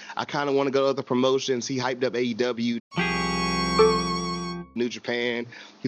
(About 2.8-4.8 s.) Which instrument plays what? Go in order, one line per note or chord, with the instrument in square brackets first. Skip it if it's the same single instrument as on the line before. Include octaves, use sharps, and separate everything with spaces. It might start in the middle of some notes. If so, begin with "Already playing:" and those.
[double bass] C2 [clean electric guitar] F3 G4 G#4 [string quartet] C#6
[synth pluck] A4 D6